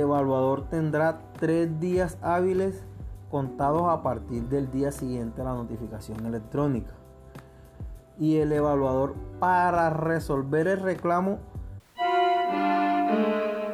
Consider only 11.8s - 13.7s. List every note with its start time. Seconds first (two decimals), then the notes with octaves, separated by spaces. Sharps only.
11.99 F4 F#4 F5 B5
12.49 G3 D4 F4
13.09 G#3 A3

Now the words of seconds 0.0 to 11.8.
evaluador tendrá tres días hábiles contados a partir del día siguiente a la notificación electrónica. Y el evaluador para resolver el reclamo